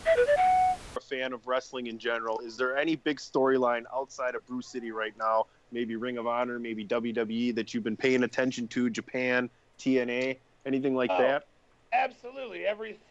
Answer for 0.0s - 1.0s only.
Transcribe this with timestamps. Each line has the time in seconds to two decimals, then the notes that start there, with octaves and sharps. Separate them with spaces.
0.06 E5
0.16 B4
0.27 D5
0.37 F#5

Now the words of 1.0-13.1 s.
a fan of wrestling in general. Is there any big storyline outside of Brew City right now? Maybe Ring of Honor, maybe WWE that you've been paying attention to? Japan, TNA, anything like Oh, that? Absolutely. Every